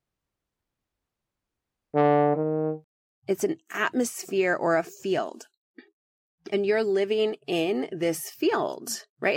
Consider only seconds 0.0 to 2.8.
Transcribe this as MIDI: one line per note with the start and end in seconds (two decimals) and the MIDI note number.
1.95 2.32 50
2.36 2.72 51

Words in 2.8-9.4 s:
It's an atmosphere or a field. And you're living in this field, right?